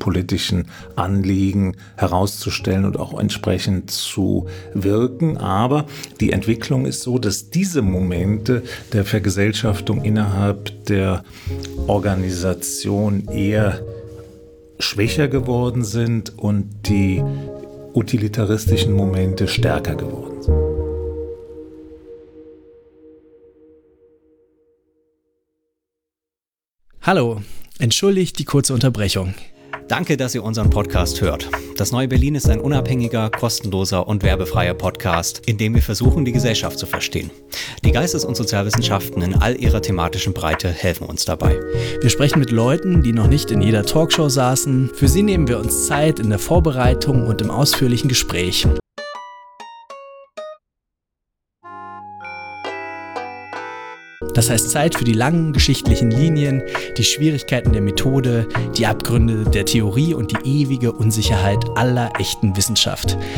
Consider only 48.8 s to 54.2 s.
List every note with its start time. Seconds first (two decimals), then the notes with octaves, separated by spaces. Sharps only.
48.98 D5
49.15 B5
49.60 A#5
49.90 C#5
50.37 D#5
51.64 G2 F4 G#5
52.21 F3 F6 F#6 D7
52.64 E4 G4 C5 E5 B6 E7
53.16 B3 G4 D7
53.53 E3 G4 A4 B4 F#6 G6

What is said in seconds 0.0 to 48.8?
politischen Anliegen herauszustellen und auch entsprechend zu wirken. Aber die Entwicklung ist so, dass diese Momente der Vergesellschaftung innerhalb der Organisation eher schwächer geworden sind und die utilitaristischen Momente stärker geworden Hallo, entschuldigt die kurze Unterbrechung. Danke, dass ihr unseren Podcast hört. Das Neue Berlin ist ein unabhängiger, kostenloser und werbefreier Podcast, in dem wir versuchen, die Gesellschaft zu verstehen. Die Geistes- und Sozialwissenschaften in all ihrer thematischen Breite helfen uns dabei. Wir sprechen mit Leuten, die noch nicht in jeder Talkshow saßen. Für sie nehmen wir uns Zeit in der Vorbereitung und im ausführlichen Gespräch.